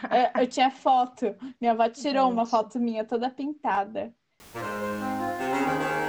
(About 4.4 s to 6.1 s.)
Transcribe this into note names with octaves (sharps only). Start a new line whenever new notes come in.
A#2
G#2 C5
C5
C4
F4
C3 C4
C#3
G#4
D#2 D#3
D#2 D#3 G#4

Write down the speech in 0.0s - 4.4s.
Eu, eu tinha foto. Minha avó tirou uma Gente. foto minha toda pintada.